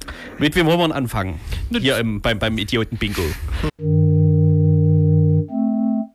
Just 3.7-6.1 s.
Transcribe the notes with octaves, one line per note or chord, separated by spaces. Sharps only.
G2 D#3
A3 C4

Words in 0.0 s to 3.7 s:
Mit wem wollen wir anfangen? Hier im, beim, beim Idioten-Bingo.